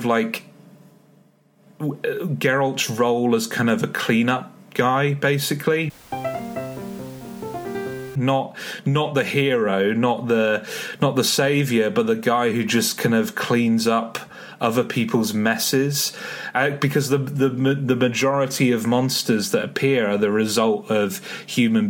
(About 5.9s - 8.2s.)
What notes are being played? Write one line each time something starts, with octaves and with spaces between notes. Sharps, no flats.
C3 G5
E5
G3 A#3 F5
C3 E5
G3 A#3
C3
G3 A#3
C3 A4
F4
G3 A#3 G4
G4
C3